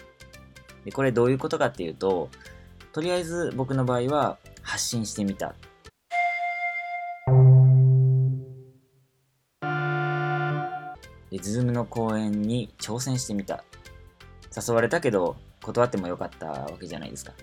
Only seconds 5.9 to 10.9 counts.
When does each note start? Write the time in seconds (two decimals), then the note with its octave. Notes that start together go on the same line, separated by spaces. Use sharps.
6.11 F5
7.27 C3
9.62 D3 F4 F#5